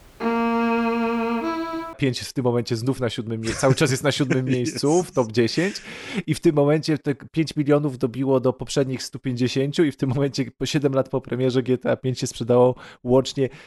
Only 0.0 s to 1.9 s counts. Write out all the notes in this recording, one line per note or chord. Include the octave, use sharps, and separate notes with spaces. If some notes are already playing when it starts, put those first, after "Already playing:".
A#3
E4